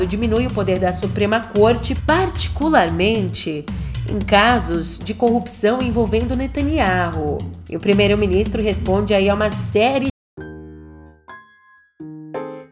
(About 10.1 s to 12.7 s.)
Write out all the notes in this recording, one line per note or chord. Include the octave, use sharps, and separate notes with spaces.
D#2 G6
C6 G#6
D#3
C4 G#4 A4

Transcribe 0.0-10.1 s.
diminui o poder da Suprema Corte, particularmente em casos de corrupção envolvendo Netanyahu. E o primeiro-ministro responde aí a uma série